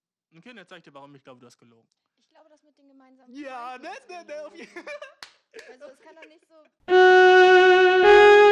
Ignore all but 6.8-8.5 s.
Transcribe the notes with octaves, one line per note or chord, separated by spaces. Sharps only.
F#4
G#4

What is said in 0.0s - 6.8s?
Okay, und jetzt zeig ich dir, warum ich glaube, du hast gelogen. Ich glaube, das mit den gemeinsamen Ja, Freunden ne, ist ne, ne, gelogen. auf jeden Fall. Also es kann doch nicht so,